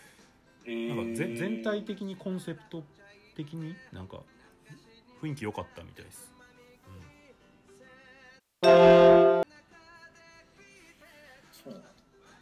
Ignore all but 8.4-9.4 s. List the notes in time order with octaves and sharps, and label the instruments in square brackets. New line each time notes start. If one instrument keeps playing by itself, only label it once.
[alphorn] F3 [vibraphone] G4 E5